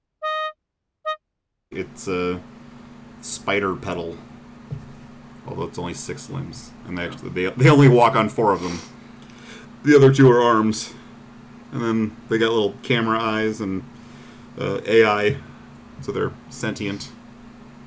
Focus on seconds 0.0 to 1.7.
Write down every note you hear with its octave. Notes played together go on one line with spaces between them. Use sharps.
D#5
D#5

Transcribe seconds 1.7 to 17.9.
it's a spider pedal. Although it's only six limbs, and they actually they, they only walk on four of them. The other two are arms, and then they got little camera eyes and uh, AI, so they're sentient.